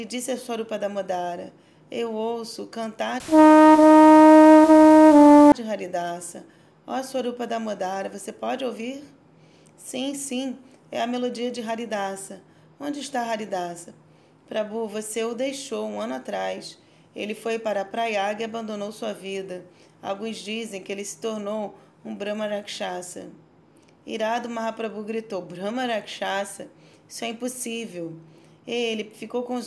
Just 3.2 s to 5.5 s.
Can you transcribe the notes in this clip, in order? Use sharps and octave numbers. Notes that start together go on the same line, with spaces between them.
D#4
D#4
D#4
D4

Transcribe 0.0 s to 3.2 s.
disse a Swarupa Damodara: Eu ouço cantar